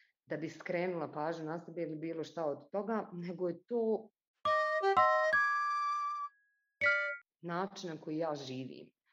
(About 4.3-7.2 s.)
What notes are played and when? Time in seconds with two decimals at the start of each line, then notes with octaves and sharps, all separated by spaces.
4.45 D#5 D6
4.81 G4
4.97 D#5 F#5 C6 E6
5.33 D6 G#6
6.81 D5 F6 B6 C#7